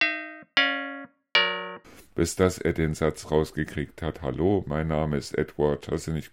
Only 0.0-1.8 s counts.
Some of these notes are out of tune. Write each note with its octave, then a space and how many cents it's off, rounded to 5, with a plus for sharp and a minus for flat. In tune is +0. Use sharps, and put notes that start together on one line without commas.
D#4 +0 E5 +45
C#4 +0 D5 +30 F5 +25
F#3 -30 A#4 +10 D5 -35